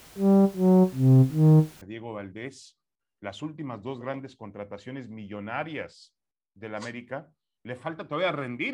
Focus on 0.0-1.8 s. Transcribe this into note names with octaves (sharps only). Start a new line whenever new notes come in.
G3
F#3
C3
D#3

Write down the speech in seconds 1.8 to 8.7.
a Diego Valdés las últimas dos grandes contrataciones millonarias del América. Le falta todavía rendir